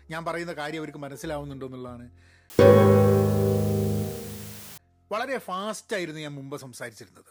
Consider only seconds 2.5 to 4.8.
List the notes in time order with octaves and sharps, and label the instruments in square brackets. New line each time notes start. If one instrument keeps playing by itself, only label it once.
[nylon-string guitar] D#2 G#2 G4 B4 C#5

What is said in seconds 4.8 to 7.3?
വളരെ ഫാസ്റ്റായിരുന്നു ഞാൻ മുമ്പ് സംസാരിച്ചിരുന്നത്.